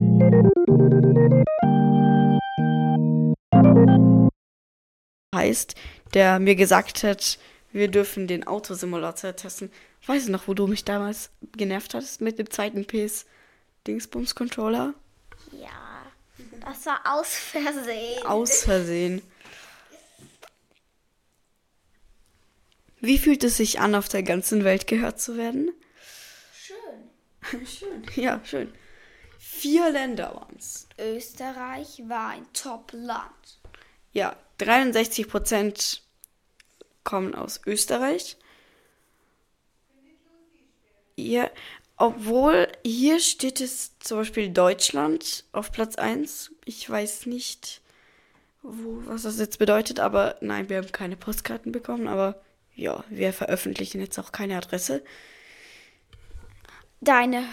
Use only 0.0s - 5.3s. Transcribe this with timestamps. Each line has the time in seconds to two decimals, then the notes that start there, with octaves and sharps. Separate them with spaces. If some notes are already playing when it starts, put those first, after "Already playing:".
Already playing: A#2 F3 G#3
0.20 C5
0.32 A#4
0.44 G4
0.56 F4
0.67 C3 D#3 A#3 G4
0.79 G4
0.92 G4
1.03 G4
1.16 A#4
1.31 C5
1.47 D#5
1.59 F5
1.62 D3 G3 A#3 G5
2.58 D#3 A#3
3.53 A#2 F3 G#3 C4 F5
3.64 D5
3.76 A#4
3.88 G5